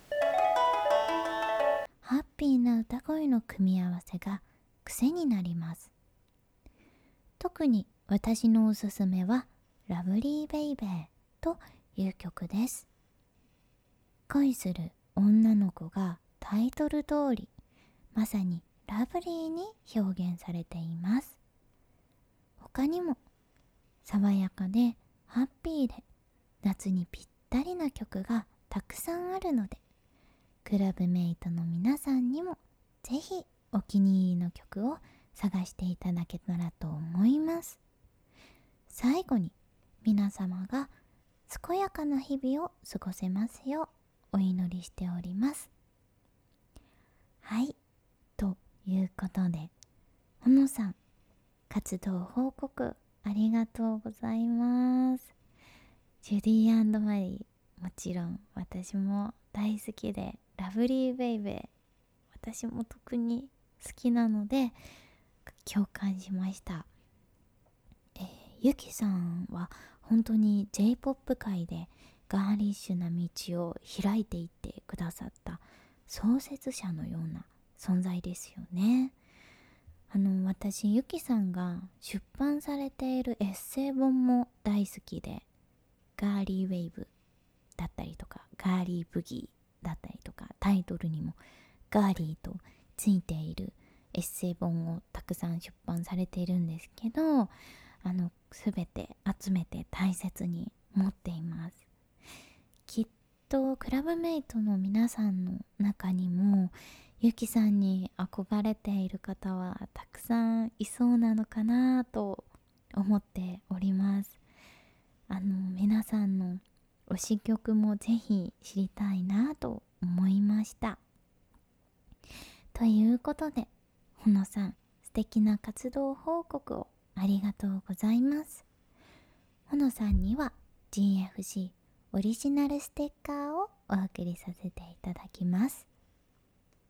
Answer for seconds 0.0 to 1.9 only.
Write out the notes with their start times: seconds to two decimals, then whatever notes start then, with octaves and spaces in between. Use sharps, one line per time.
0.12 D5
0.21 C#4 E5
0.34 F#5
0.38 G#4
0.45 E5
0.56 B4
0.73 G#4
0.85 D5
0.90 A3 E5
1.08 E4
1.25 A3
1.42 A4
1.49 E5
1.60 C#4 D5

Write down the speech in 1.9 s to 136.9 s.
ハッピーな歌声の組み合わせが癖になります。特に私のおすすめはラブリーベイベーという曲です。恋する女の子がタイトル通りまさにラブリーに表現されています。他にも爽やかでハッピーで夏にぴったりな曲がたくさんあるのでクラブメイトの皆さんにもぜひお気に入りの曲を探していただけたらと思います。最後に皆様が健やかな日々を過ごせますようお祈りしております。はい。ということで、ほのさん、活動報告ありがとうございます。ジュディマリー、もちろん私も大好きで、ラブリーベイベー、私も特に好きなので、共感しました。えー、ゆきさんは 本当に J-POP 界で ガーリッシュな道を開いていってくださった創設者のような存在ですよね。あの私ゆきさんが出版されているエッセイ本も大好きでガーリーウェイブだったりとかガーリーブギーだったりとかタイトルにもガーリーとついているエッセイ本をたくさん出版されているんですけどあの全て集めて大切に持っていますきっとクラブメイトの皆さんの中にもゆきさんに憧れている方はたくさんいそうなのかなと思っておりますあの皆さんの推し曲もぜひ知りたいなと思いましたということでほのさん、素敵な活動報告をありがとうございます。ほのさんには GFC オリジナルステッカーをお送りさせていただきます。